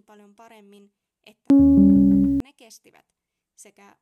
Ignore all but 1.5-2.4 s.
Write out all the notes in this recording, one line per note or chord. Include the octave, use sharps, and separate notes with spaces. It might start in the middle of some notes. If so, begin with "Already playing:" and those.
Already playing: C#4
D#2
G3
C2
C2